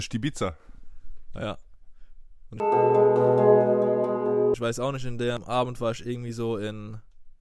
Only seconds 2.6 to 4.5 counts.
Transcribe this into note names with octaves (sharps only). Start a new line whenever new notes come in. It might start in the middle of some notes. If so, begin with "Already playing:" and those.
Already playing: G#3 A4
B2
G#3
B2
G#3
B2
G#3
G#3
B2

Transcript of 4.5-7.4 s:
ich weiß auch nicht, in dem Abend war ich irgendwie so in